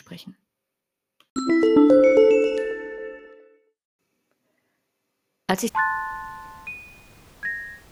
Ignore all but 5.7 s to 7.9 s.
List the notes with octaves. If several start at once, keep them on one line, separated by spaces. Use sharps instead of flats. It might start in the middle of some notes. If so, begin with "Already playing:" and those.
A5 C6 F#6 A6
D#7
G#6 A#6